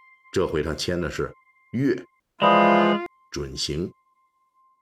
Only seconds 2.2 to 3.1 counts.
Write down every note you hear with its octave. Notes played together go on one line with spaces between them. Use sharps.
E3 F3 G#3 F4 D5 B5 D#6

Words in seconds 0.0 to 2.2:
这回他签的是月